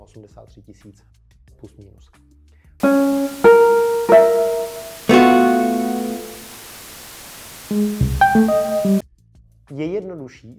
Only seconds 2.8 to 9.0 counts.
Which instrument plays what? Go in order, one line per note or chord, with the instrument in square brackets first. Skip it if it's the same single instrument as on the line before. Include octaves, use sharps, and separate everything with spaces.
[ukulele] C#4
A#4
A#4 E5
[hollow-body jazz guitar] A3 B3 F4 F#4
[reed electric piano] G#3
C2
G5
A3
D#5
G3